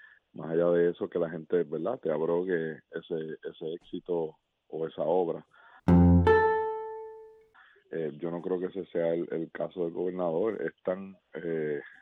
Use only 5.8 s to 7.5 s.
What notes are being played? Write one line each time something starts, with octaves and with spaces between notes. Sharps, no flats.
F2
A4